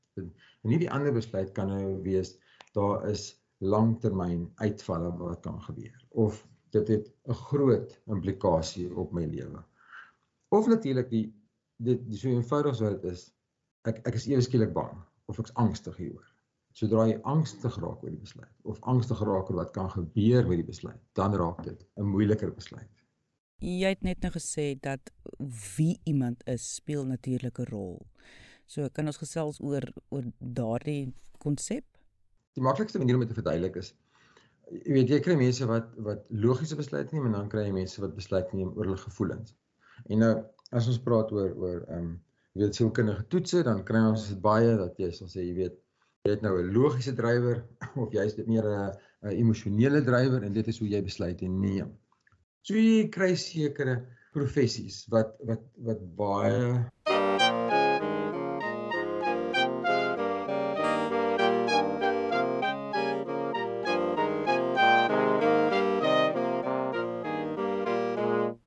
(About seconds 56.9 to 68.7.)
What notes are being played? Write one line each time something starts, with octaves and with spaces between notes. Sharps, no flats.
G2 G3 A#3 D#5
A#2 F3 A#3 G5
C#3 F3 G#3 G#5
G2 D#3 G#3
C#3 F3 A#3
A#2 G#3 A#5
G#2 F3 G#3 A#5
G2 F3 A#3 G#5
C3 F3 A#3 G5
C3 F3 G#3 F5
G2 G3 A#3
C#3 G3 A#3
G2 D#3 G3 A#3 D#5
G2 G3 A#3
A#2 G3 A#3 G5
G2 D#3 A#3 G#5
G2 G3 A#3 G5
C3 F3 A#3 F5
C#3 G#3 G5
C#3 G3 A#3 G#5
C#3 F3 A#3
A#2 G3 A#3 A#5
G2 F3 A#3 G#5
G2 D#3 G#3 A#5
C3 F3 A#3 G#5
A#2 G#3 G5
C3 D#3 G#3
G#2 D#3 A#3
G2 G3 A#3 F5
C3 D#3 G3 D#5
C3 F3 A#3
C3 G3 A#3
A#2 F3 A#3 A#4
G2 D#3 A#3 G#4
G2 G3 A#3
A#2 G3 A#3 F4
A#2 G#3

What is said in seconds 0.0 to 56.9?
En hierdie ander besluit kan nou wees daar is langtermyn uitvalle wat kan gebeur of dit het 'n groot implikasie op my lewe. Of natuurlik die dit die so eenvoudig so dit is ek ek is ewe skielik bang of ek's angstig hieroor. Sodra jy angstig raak oor die besluit of angstig raak oor wat kan gebeur met die besluit, dan raak dit 'n moeiliker besluit. Jy het net nou gesê dat wie iemand is speel natuurlik 'n rol. So kan ons gesels oor oor daardie konsep? Die maklikste manier om dit te verduidelik is jy weet jy kry mense wat wat logiese besluite neem en dan kry jy mense wat besluit neem oor hulle gevoelens. En nou as ons praat oor oor ehm um, weet sielkundige toetse, dan kry ons dit baie dat jy sal sê jy weet jy het nou 'n logiese drywer of jy is dit meer 'n emosionele drywer en dit is hoe jy besluite neem. So jy kry sekere professies wat wat wat baie